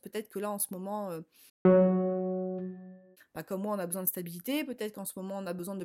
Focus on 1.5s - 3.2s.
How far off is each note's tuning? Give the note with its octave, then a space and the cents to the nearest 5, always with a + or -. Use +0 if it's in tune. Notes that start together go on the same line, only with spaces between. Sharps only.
F#3 +0 F#4 +0 C#5 +10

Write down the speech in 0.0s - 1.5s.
Peut-être que là, en ce moment, euh,